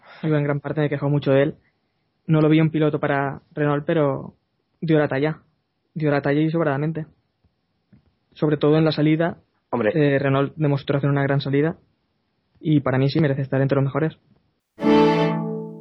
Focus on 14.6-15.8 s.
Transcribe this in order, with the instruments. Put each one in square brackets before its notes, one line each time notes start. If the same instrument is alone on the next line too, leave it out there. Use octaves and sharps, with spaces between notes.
[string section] E3 A3 D4 A4